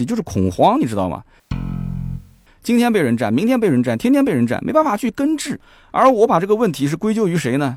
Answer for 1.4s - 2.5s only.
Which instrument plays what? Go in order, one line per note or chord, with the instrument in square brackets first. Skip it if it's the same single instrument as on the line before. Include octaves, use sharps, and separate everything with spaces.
[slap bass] F1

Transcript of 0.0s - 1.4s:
就是恐慌，你知道吗？